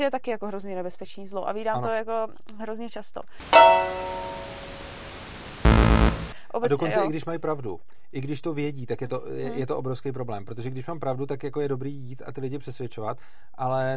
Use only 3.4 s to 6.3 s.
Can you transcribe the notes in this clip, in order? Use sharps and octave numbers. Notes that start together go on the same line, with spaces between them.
F#3 E5
A1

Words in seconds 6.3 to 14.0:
Obecně, a dokonce jo. i když mají pravdu, i když to vědí, tak je to, je, hmm. je to obrovský problém. Protože když mám pravdu, tak jako je dobrý jít a ty lidi přesvědčovat, ale